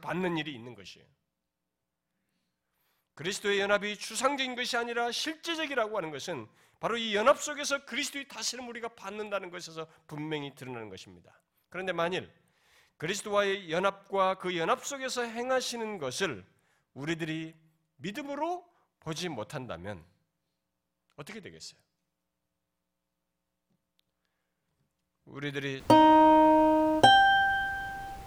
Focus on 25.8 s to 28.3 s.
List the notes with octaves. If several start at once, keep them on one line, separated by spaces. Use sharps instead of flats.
D#4
G5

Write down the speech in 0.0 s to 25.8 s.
받는 일이 있는 것이에요. 그리스도의 연합이 추상적인 것이 아니라 실제적이라고 하는 것은 바로 이 연합 속에서 그리스도의 다스림을 우리가 받는다는 것에서 분명히 드러나는 것입니다. 그런데 만일 그리스도와의 연합과 그 연합 속에서 행하시는 것을 우리들이 믿음으로 보지 못한다면 어떻게 되겠어요? 우리들이